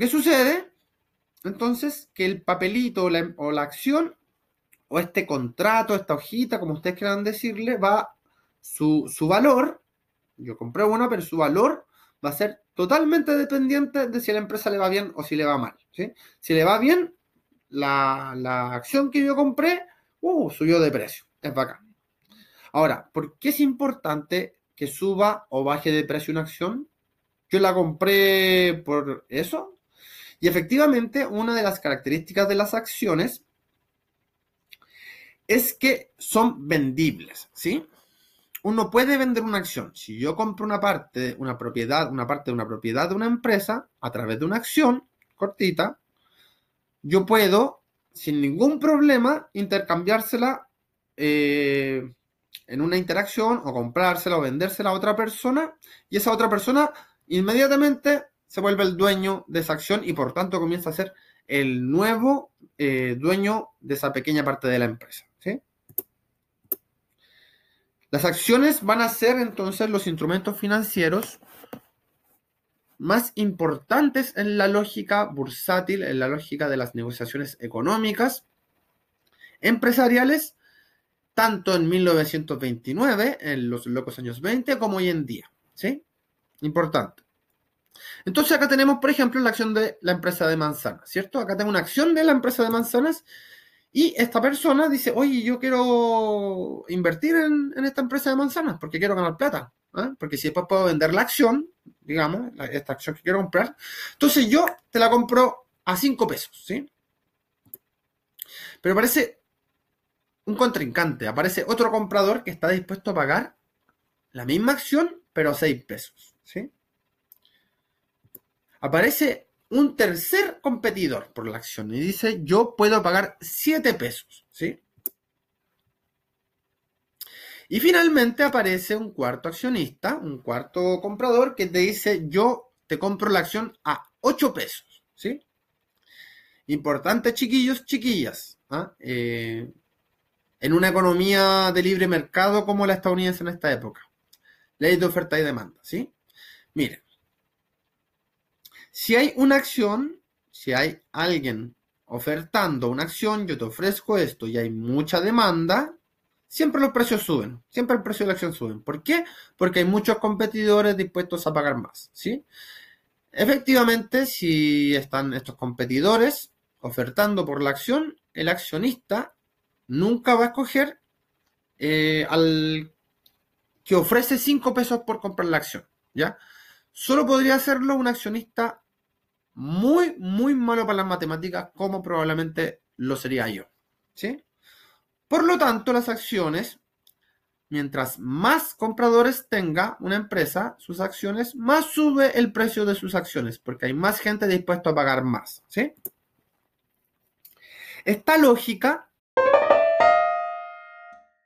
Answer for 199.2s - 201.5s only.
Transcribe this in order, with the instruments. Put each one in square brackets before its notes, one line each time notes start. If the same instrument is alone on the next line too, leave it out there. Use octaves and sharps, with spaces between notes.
[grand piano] C5
C#5
D5
D#5
D5 E5
D#5 F5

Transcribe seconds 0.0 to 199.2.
que sucede? Entonces, que el papelito o la, acción o este contrato, esta hojita, como ustedes quieran decirle, va su, valor, yo compré una, pero su valor va a ser totalmente dependiente de si a la empresa le va bien o si le va mal. Si le va bien, la, la, acción que yo compré, uh, subió de precio. Es bacán. Ahora, ¿por qué es importante que suba o baje de precio una acción? Yo la compré por eso. Y efectivamente, una de las características de las acciones es que son vendibles, ¿sí? Uno puede vender una acción. Si yo compro una parte, una propiedad, una parte de una propiedad de una empresa a través de una acción cortita, yo puedo, sin ningún problema, intercambiársela eh, en una interacción o comprársela o vendérsela a otra persona y esa otra persona inmediatamente se vuelve el dueño de esa acción y por tanto comienza a ser el nuevo eh, dueño de esa pequeña parte de la empresa. Las acciones van a ser entonces los instrumentos financieros más importantes en la lógica bursátil, en la lógica de las negociaciones económicas, empresariales, tanto en 1929, en los locos años 20, como hoy en día. ¿Sí? Importante. Entonces acá tenemos, por ejemplo, la acción de la empresa de manzanas, ¿cierto? Acá tengo una acción de la empresa de manzanas y esta persona dice, oye, yo quiero invertir en, esta empresa de manzanas porque quiero ganar plata. ¿eh? Porque si después puedo vender la acción, digamos, esta acción que quiero comprar, entonces yo te la compro a 5 pesos, ¿sí? Pero aparece un contrincante, aparece otro comprador que está dispuesto a pagar la misma acción, pero a 6 pesos, ¿sí? Aparece un tercer competidor por la acción y dice, yo puedo pagar 7 pesos, ¿sí? Y finalmente aparece un cuarto accionista, un cuarto comprador que te dice, yo te compro la acción a 8 pesos, ¿sí? Importante, chiquillos, chiquillas, ¿ah? eh, en una economía de libre mercado como la estadounidense en esta época. Ley de oferta y demanda, ¿sí? Miren, si hay una acción, si hay alguien ofertando una acción, yo te ofrezco esto y hay mucha demanda, siempre los precios suben, siempre el precio de la acción suben. ¿Por qué? Porque hay muchos competidores dispuestos a pagar más, ¿sí? Efectivamente, si están estos competidores ofertando por la acción, el accionista nunca va a escoger eh, al que ofrece 5 pesos por comprar la acción, ¿ya? Solo podría hacerlo un accionista muy, muy malo para las matemáticas, como probablemente lo sería yo. ¿Sí? Por lo tanto, las acciones, mientras más compradores tenga una empresa, sus acciones, más sube el precio de sus acciones, porque hay más gente dispuesta a pagar más. ¿Sí? Esta lógica,